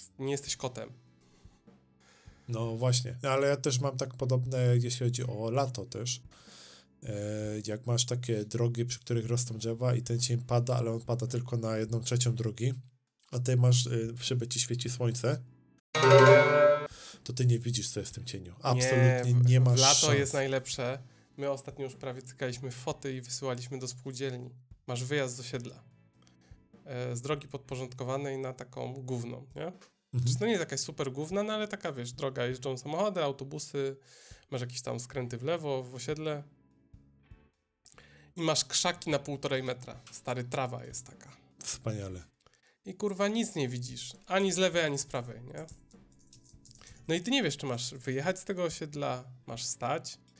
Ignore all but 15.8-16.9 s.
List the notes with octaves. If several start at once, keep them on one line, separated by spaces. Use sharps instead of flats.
D#3
C3
F#3
C3
D3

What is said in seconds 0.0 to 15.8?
nie jesteś kotem. No właśnie, ale ja też mam tak podobne, jeśli chodzi o lato też. E, jak masz takie drogi, przy których rosną drzewa i ten cień pada, ale on pada tylko na jedną trzecią drogi, a ty masz, e, w szybie ci świeci słońce,